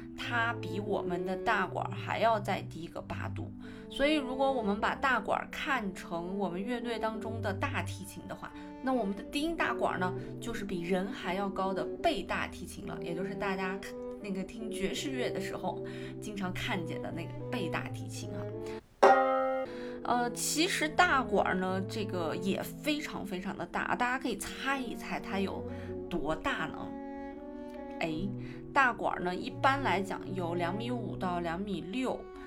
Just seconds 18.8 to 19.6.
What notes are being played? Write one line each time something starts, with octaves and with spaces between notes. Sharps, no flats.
C4 G4 C#5 D#5 F5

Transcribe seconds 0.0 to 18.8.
它比我们的大管还要再低个八度。所以，如果我们把大管看成我们乐队当中的大提琴的话，那我们的低音大管呢，就是比人还要高的贝大提琴了，也就是大家那个听爵士乐的时候经常看见的那个贝大提琴哈。